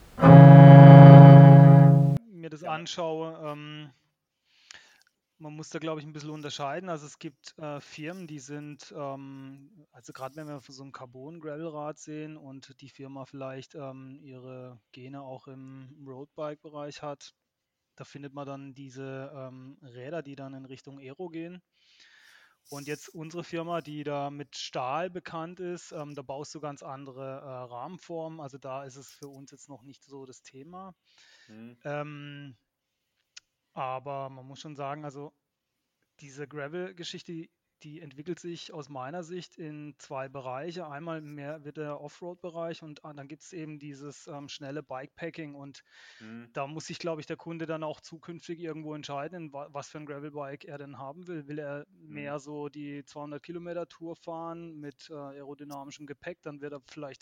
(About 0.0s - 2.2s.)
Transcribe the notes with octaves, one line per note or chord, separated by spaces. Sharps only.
C#3 E3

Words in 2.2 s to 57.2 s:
mir das ja. anschaue, ähm, man muss da, glaube ich, ein bisschen unterscheiden. Also es gibt äh, Firmen, die sind, ähm, also gerade wenn wir so ein Carbon-Gravel-Rad sehen und die Firma vielleicht ähm, ihre Gene auch im Roadbike-Bereich hat, da findet man dann diese ähm, Räder, die dann in Richtung Aero gehen. Und jetzt unsere Firma, die da mit Stahl bekannt ist, ähm, da baust du ganz andere äh, Rahmenformen. Also da ist es für uns jetzt noch nicht so das Thema. Mhm. Ähm, aber man muss schon sagen, also diese Gravel-Geschichte, die entwickelt sich aus meiner Sicht in zwei Bereiche. Einmal mehr wird der Offroad-Bereich und dann gibt es eben dieses ähm, schnelle Bikepacking und mhm. da muss sich, glaube ich, der Kunde dann auch zukünftig irgendwo entscheiden, was für ein Gravelbike er denn haben will. Will er mhm. mehr so die 200 Kilometer Tour fahren mit äh, aerodynamischem Gepäck, dann wird er vielleicht